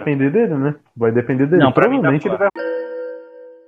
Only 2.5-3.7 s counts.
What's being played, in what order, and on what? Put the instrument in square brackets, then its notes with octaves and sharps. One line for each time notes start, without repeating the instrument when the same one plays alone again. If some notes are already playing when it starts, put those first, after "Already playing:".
[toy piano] E4 B4 C#5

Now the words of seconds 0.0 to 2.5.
depender dele, né? Vai depender dele. Não, pra mim tá Provavelmente ele fora.